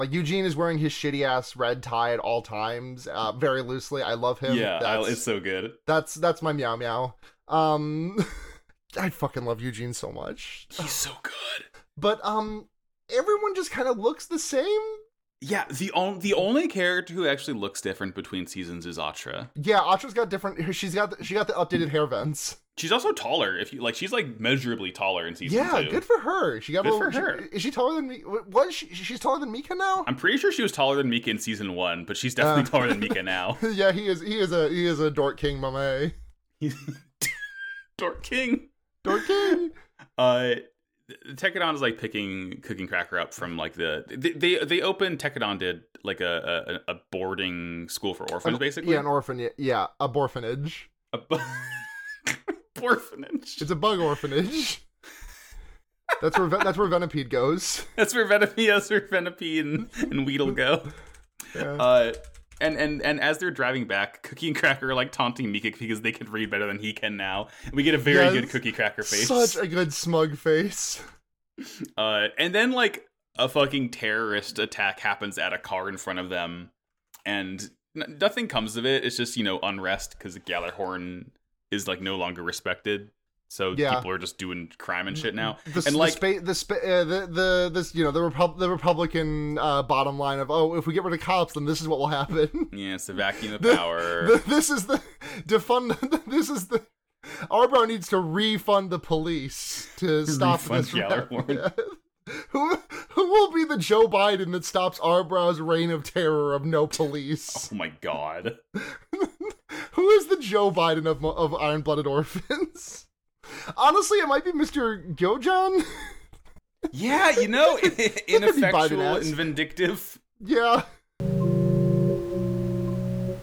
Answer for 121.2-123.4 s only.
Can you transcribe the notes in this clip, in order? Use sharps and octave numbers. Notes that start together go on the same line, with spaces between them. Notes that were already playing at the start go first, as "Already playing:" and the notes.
Already playing: C3 D#3 F#3
F4
B2 F#3